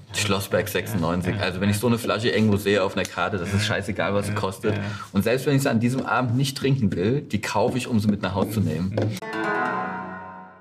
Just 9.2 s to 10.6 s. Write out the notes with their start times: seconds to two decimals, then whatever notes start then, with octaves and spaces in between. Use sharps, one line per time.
9.22 A3
9.33 A2
9.44 G#3
9.54 B2
9.65 F#2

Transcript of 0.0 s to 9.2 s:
Schlossberg 96. Also wenn ich so eine Flasche irgendwo sehe auf einer Karte, das ist scheißegal, was sie kostet. Und selbst wenn ich sie an diesem Abend nicht trinken will, die kaufe ich, um sie mit nach Hause zu nehmen.